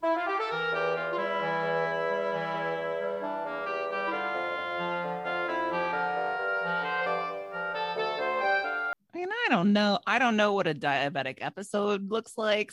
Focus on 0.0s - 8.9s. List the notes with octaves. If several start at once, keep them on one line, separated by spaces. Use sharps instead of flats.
E4
F4
G4
A4
E3 A#4
E2 G4
E2 F4
F4
G3 E4
E3
E2
E2
G3
E3
E2
E2
G3
E3 D4
E2 A#3
E2 G4
G3 G4
E4
D3 F4
F2
F2
F3
D3
F2 F4
F2 E4
F3 G4
D3 A#4
G2
G2
F3
D3 C5
C5
G2 D5
G2
F3 A#4
D3 A4
D2 A4
D2 C5
G3 G5
D3 F5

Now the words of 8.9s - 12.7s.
I mean, I don't know. I don't know what a diabetic episode looks like.